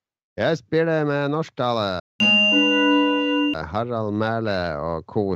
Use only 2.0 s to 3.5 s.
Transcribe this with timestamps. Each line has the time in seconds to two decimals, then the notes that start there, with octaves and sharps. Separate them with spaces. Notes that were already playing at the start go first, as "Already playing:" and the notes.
2.20 G#3 D#5 G#5 F7
2.52 D4 B4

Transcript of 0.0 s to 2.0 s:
Jeg spiller med norsk tale.